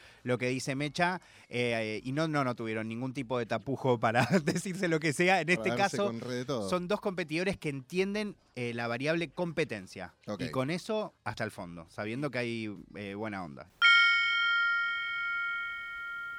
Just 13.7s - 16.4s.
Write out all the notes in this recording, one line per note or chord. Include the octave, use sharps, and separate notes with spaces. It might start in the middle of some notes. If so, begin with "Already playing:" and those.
F6 A#6 C#7 G7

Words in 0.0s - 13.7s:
lo que dice Mecha eh, y no, no, no tuvieron ningún tipo de tapujo para decirse lo que sea. En este caso, todo. son dos competidores que entienden eh, la variable competencia. Y con eso hasta el fondo, sabiendo que hay eh, buena onda.